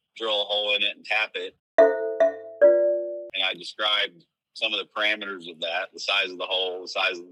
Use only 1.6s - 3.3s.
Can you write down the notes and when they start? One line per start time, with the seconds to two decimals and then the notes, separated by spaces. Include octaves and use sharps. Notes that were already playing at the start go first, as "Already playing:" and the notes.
1.78 E4 A4 C5 E5
2.20 E5
2.62 F4 B4 D5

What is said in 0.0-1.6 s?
drill a hole in it, and tap it.